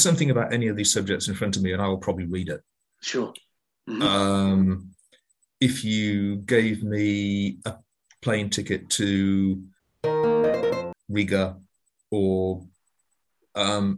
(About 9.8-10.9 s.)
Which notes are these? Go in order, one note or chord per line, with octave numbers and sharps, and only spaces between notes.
D#3 A#4
A#3
F2 D#5
C5
F2 A#4
C5